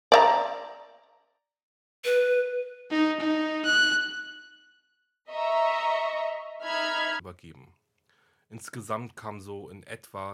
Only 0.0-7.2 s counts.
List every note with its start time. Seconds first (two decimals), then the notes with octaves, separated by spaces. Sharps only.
0.12 D5 E5 A#5
2.05 B4
2.91 D#4
3.20 D#4
3.65 F#6
5.30 D#5 E5 A#5 C#6
6.62 D#4 E5 B5 F6 G#6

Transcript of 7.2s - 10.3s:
übergeben. Insgesamt kamen so in etwa